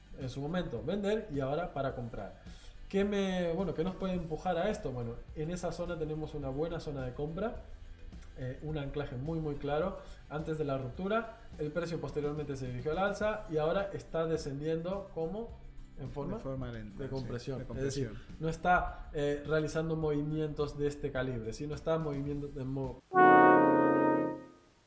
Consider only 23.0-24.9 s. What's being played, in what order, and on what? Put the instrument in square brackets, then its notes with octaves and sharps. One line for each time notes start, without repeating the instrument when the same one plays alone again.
[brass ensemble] F2 C#3 F3 A#3 D#4 [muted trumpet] F#4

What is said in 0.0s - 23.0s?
en su momento, vender y ahora para comprar. ¿Qué, me, bueno, ¿Qué nos puede empujar a esto? Bueno, en esa zona tenemos una buena zona de compra eh, un anclaje muy muy claro antes de la ruptura el precio posteriormente se dirigió al alza y ahora está descendiendo como en forma, de forma lenta. de sí, compresión. Es decir, no está eh, realizando movimientos de este calibre, sino está moviendo- de mo-